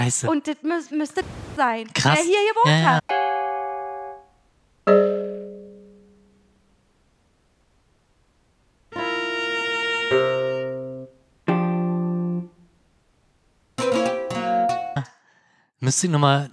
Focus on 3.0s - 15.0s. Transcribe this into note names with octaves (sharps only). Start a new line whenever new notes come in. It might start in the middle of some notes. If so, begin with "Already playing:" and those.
G4 C#5 F5 F#5 G#5
G3 G#4 C5 D5 D#5
E4 F4 A#4
C3
F3 D4 G4
C4 A#4 B4
A#3 C#4 E4
G4
F#3 A#3
F#4